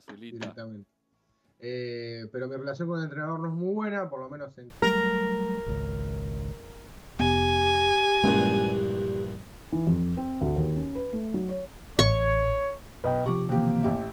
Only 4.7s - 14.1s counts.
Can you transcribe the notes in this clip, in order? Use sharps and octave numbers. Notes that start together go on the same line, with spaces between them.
F#3 G3 A3 A#4
G#1 C#2
F1 B3 G4 G#5
A#1 E2 G2 G#3 A#3 C#4
E3
F2
C4
D2
D#2
C#4
B4
A3
F#3
C#5
A1 C#5 C#6
B1 B4 D#5 G5
C3 F3 G4 C#6 D6
B2 D#3 E3 A#3 C4 G4
A1 G4 E5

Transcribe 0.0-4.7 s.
Directamente. Eh, pero mi relación con el entrenador no es muy buena, por lo menos en